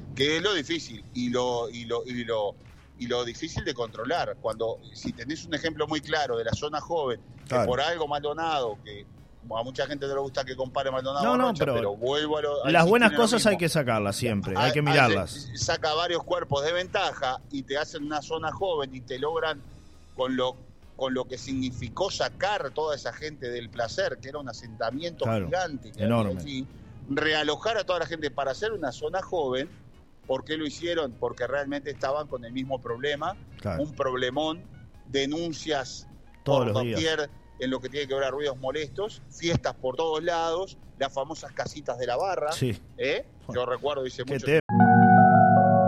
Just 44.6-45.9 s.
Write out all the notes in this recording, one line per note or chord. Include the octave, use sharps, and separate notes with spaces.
A2 F#3 A#3 G#5
F#5
G5
F#5
E5
F5
C#5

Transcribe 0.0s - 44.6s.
que es lo difícil y lo, y lo, y lo y lo difícil de controlar. Cuando, si tenés un ejemplo muy claro de la zona joven, que por algo Maldonado, que a mucha gente no le gusta que compare Maldonado No, no, Rocha, pero vuelvo a lo, Las buenas cosas hay que sacarlas siempre, hay Ah, que ah, mirarlas. Saca varios cuerpos de ventaja y te hacen una zona joven y te logran con lo con lo que significó sacar toda esa gente del placer, que era un asentamiento Claro, gigante, que enorme. allí, realojar a toda la gente para hacer una zona joven. ¿Por qué lo hicieron? Porque realmente estaban con el mismo problema, Claro, un problemón, denuncias todos por los días. En lo que tiene que ver a ruidos molestos, fiestas por todos lados, las famosas casitas de la barra. Sí, ¿Eh? Yo recuerdo, hice muchos tema.